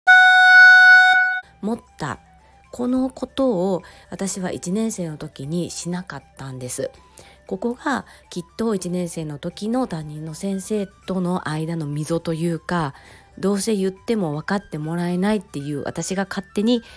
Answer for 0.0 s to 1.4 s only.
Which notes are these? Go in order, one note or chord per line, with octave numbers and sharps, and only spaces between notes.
F#5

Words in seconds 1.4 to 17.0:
持った このことを私は1年生の時にしなかったんです。ここがきっと1年生の時の担任の先生との間の溝というか どうせ言っても分かってもらえないっていう私が勝手に